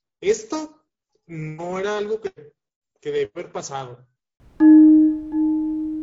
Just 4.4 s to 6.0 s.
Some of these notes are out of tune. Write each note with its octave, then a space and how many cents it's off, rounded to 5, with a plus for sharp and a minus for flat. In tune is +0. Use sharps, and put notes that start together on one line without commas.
D#4 -5
D#4 +0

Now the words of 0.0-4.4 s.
esto no era algo que, que debe haber pasado,